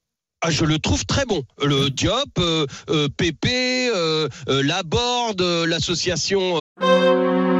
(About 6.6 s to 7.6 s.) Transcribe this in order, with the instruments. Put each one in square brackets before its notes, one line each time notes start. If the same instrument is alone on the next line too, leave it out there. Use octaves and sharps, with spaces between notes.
[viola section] F#3 C4 C5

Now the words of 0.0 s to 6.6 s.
Ah, je le trouve très bon. Le Diop, euh, euh, Pépé, euh, euh, Laborde, euh, l'association.